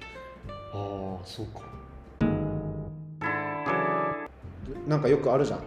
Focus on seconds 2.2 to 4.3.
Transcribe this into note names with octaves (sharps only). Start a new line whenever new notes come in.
G1 F#2 D#3 E3 G#3
G#2 D3 E4 A4
C#3 E3 F#3 G#4 A4 D5